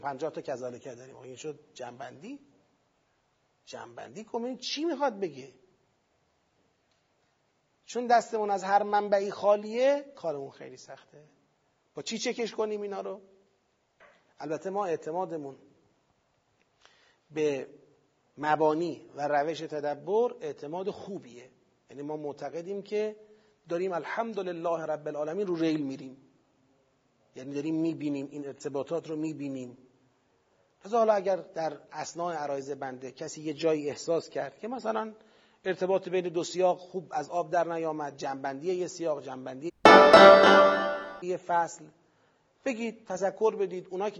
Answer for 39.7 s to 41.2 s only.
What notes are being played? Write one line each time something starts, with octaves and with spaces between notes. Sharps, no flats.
G3 B3 D4 A4
G3 D4 E5
G3 D4